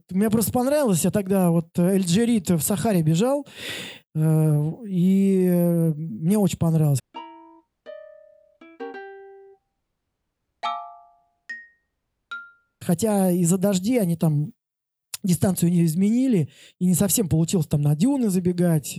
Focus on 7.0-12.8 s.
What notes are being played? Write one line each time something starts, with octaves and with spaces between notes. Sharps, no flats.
E4 A#5 B5
D5 D#5
E4
C#4 G4 A#4
G4
F5 G#5 A5 D6 E6
A#6
F6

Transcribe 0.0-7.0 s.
Мне просто понравилось. Я тогда вот Эльджерит в Сахаре бежал, э, и мне очень понравилось.